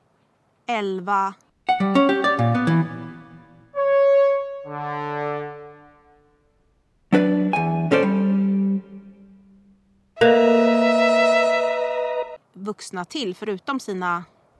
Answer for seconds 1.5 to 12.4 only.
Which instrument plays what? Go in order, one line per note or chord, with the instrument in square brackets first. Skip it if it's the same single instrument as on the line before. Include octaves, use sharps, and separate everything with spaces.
[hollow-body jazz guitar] F#5
G3
C#4
G4
D5
A#2
B3
E3
[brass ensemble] C#5
D3
[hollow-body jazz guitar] F#3 D4 B4 D5
E2 G#5
A#2 C#4 A4 C5 D5
G3
[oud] A#3 [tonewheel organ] B4 D#5 A#5 [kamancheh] E5